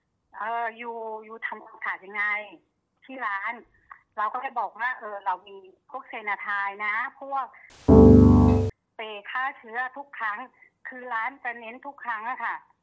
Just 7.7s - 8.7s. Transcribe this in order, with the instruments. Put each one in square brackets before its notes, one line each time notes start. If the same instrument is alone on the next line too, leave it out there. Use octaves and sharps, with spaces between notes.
[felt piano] D2 G2 B2